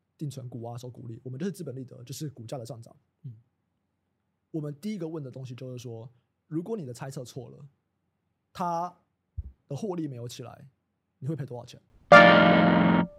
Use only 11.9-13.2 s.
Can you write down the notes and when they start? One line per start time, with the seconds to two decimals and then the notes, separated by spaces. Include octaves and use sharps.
12.12 F2 A2 D#4 D5 F5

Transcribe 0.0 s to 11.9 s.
定存股啊、收股利，我们就是资本利得，就是股价的上涨。嗯，我们第一个问的东西就是说，如果你的猜测错了，它的获利没有起来，你会赔多少钱？